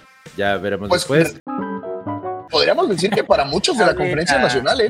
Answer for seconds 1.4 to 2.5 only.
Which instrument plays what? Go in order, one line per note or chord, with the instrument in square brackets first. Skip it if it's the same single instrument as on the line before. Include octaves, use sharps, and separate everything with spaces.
[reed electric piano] C4 D4 G#5 D#6 E6
G3 C#4 A4 B5 G6
F#4 A#4 E5
G#2 D4 D#5 F5 B5
F#4 C#5 F#5 C#6